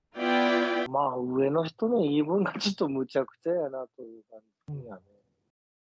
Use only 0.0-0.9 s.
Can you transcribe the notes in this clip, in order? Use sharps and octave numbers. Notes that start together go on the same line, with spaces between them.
B3 E4 F4 D5 G5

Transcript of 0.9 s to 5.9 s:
まあ、上の人の言い分がちょっとむちゃくちゃやなという感じやね。